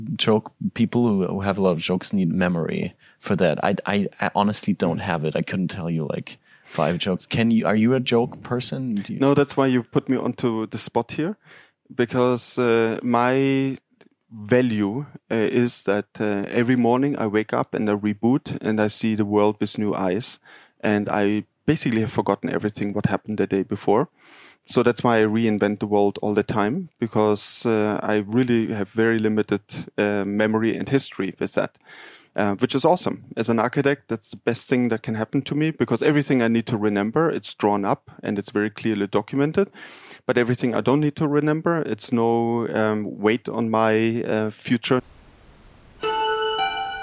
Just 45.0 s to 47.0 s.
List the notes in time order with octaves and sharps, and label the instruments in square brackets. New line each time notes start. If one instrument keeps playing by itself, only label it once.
[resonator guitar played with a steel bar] A4 [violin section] F#6
[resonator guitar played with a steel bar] G5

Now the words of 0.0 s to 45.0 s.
joke people who, who have a lot of jokes need memory for that. I, I, I honestly don't have it. I couldn't tell you like five jokes. Can you? Are you a joke person? No, that's why you put me onto the spot here, because uh, my value uh, is that uh, every morning I wake up and I reboot and I see the world with new eyes, and I basically have forgotten everything what happened the day before so that's why I reinvent the world all the time because uh, I really have very limited uh, memory and history with that. Uh, which is awesome. As an architect, that's the best thing that can happen to me because everything I need to remember, it's drawn up and it's very clearly documented. But everything I don't need to remember, it's no um, weight on my uh, future